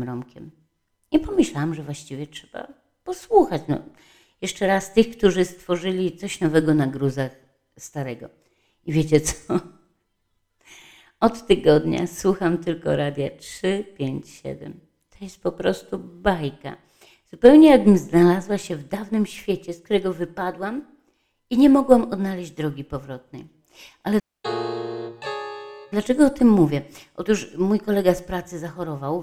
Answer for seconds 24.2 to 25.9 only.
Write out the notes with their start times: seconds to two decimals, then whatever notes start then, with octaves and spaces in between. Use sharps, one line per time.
24.45 A#2 A3 F#4 G#4
25.22 G#4 C#5 D5 A5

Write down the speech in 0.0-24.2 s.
Romkiem. I pomyślałam, że właściwie trzeba posłuchać. No, jeszcze raz tych, którzy stworzyli coś nowego na gruzach starego. I wiecie co? Od tygodnia słucham tylko radia 357. To jest po prostu bajka. Zupełnie jakbym znalazła się w dawnym świecie, z którego wypadłam i nie mogłam odnaleźć drogi powrotnej. Ale